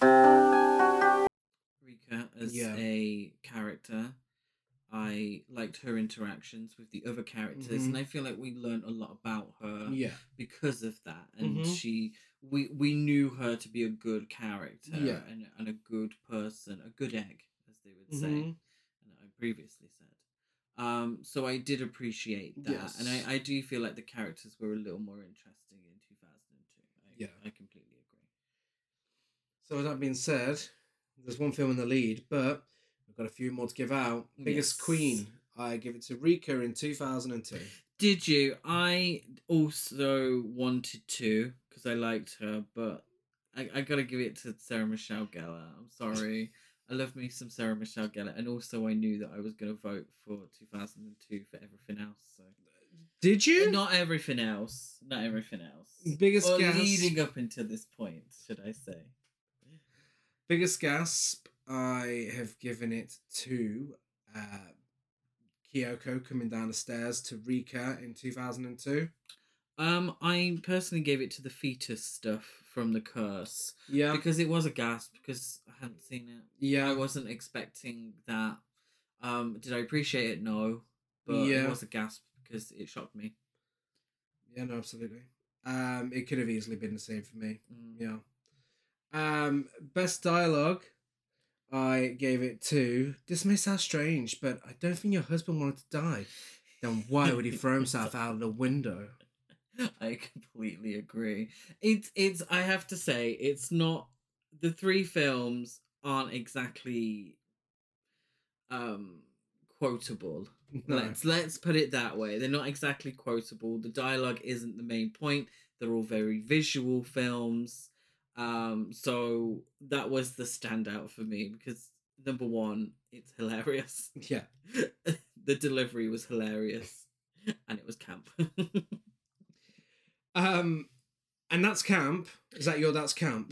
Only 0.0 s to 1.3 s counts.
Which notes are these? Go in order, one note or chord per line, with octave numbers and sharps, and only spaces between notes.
C3
D4
G#5
F#4
G4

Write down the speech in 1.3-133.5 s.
Rika as Yeah. a character. I liked her interactions with the other characters, and Mhm. I feel like we learned a lot about her Yeah. because of that. And Mhm. she, we we knew her to be a good character Yeah. and and a good person, a good egg, as they would say, Mhm. and I previously said. Um, so I did appreciate that, and I, I do feel like the characters were a little more interesting in two thousand and two. I, Yeah. I completely. So with that being said, there's one film in the lead, but we've got a few more to give out. Biggest Yes. Queen. I give it to Rika in 2002. Did you? I also wanted to because I liked her, but I, I gotta give it to Sarah Michelle Gellar. I'm sorry. I love me some Sarah Michelle Gellar, and also I knew that I was gonna vote for 2002 for everything else. So Did you? not everything else, not everything else. Biggest or gasp. leading up until this point, should I say? Biggest gasp. I have given it to uh, Kayako coming down the stairs to Rika in 2002. Um, I personally gave it to the fetus stuff from the curse Yeah. because it was a gasp because I hadn't seen it. Yeah. I wasn't expecting that. Um, did I appreciate it? No, but Yeah. it was a gasp because it shocked me. Yeah, no, absolutely. Um, it could have easily been the same for me. Mm. Yeah. Um, best dialogue, I gave it to. This may sound strange, but I don't think your husband wanted to die. Then why would he throw himself out of the window? I completely agree. It's it's. I have to say, it's not. The three films aren't exactly um quotable. No. Let's let's put it that way. They're not exactly quotable. The dialogue isn't the main point. They're all very visual films. Um, so that was the standout for me because number one, it's hilarious. Yeah. the delivery was hilarious, and it was camp. Um, and that's camp. Is that your that's camp?